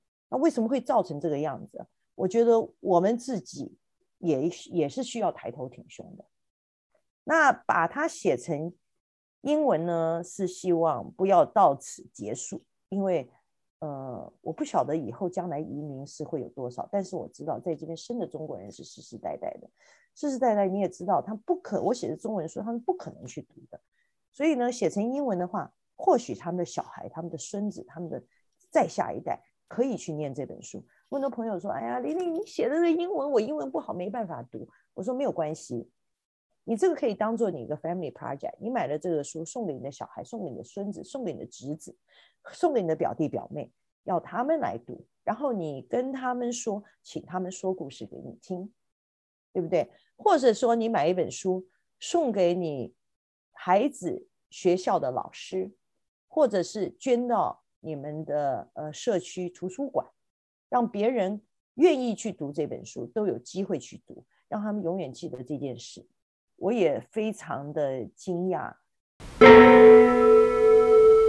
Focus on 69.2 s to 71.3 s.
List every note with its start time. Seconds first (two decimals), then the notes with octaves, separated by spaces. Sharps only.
69.41 B3 A4 C5 A#5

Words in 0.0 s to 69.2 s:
那为什么会造成这个样子？我觉得我们自己也也是需要抬头挺胸的。那把它写成英文呢，是希望不要到此结束，因为呃，我不晓得以后将来移民是会有多少，但是我知道在这边生的中国人是世世代代的，世世代代你也知道，他不可我写的中文书，他们不可能去读的，所以呢，写成英文的话，或许他们的小孩、他们的孙子、他们的再下一代可以去念这本书。我很多朋友说：“哎呀，玲玲，你写的这英文，我英文不好，没办法读。”我说：“没有关系。” 你这个可以当做你一个 family project。你买了这个书，送给你的小孩，送给你的孙子，送给你的侄子，送给你的表弟表妹，要他们来读。然后你跟他们说，请他们说故事给你听，对不对？或者说你买一本书送给你孩子学校的老师，或者是捐到你们的呃社区图书馆，让别人愿意去读这本书，都有机会去读，让他们永远记得这件事。我也非常的惊讶，